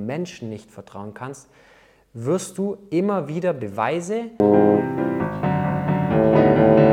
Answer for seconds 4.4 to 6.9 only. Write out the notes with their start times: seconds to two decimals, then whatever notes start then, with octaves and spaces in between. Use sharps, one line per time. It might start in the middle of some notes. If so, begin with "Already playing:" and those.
Already playing: G#2 C3
4.52 E3 G3 C4 F4
4.75 C3
4.97 E3 G3 C4 F4
5.20 G#1
5.43 F#2 D3
5.65 G#1
5.88 F#2 D3
6.10 D#2 A2
6.33 D3 G3 B3 D#4
6.56 D#2 A2
6.77 D3